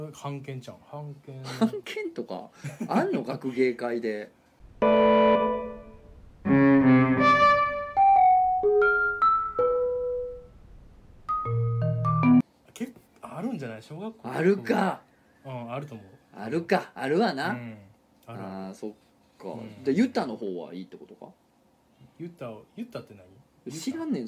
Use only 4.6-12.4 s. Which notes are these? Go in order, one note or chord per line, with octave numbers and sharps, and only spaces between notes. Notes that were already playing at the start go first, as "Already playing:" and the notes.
A3 B4 D5
C#3
C3
D5
G5
F#5
G#4
F6
E6
B4
D#6
A#2
D#3
D6
B3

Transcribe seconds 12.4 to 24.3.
結構あるんじゃない？小学校。あるか。うん。あると思う。あるか。あるわうな、ん。あるああそっか、うん。でユタの方はいいってことか？ユタをユタって何？知らんねん。